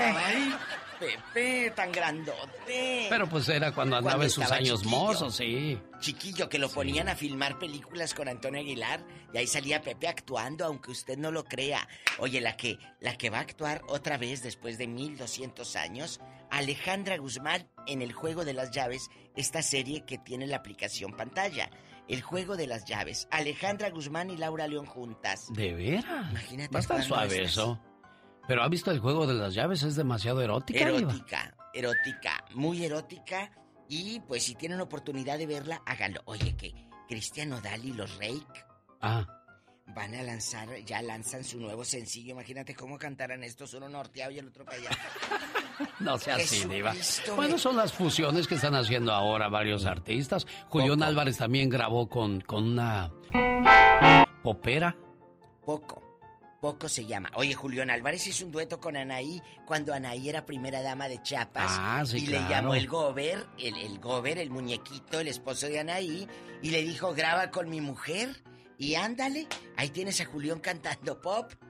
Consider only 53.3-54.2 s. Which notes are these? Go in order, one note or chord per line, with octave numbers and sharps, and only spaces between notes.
B3
G4 A4 B4 C5 E5 G5
D#3 C#4 F4 G4 A4 A#4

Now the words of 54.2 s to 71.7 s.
popera. Poco, poco se llama. Oye, Julián Álvarez hizo un dueto con Anaí cuando Anaí era primera dama de Chiapas. Ah, sí, y claro. le llamó el Gober, el, el Gober, el muñequito, el esposo de Anaí, y le dijo, graba con mi mujer. Y ándale, ahí tienes a Julián cantando pop.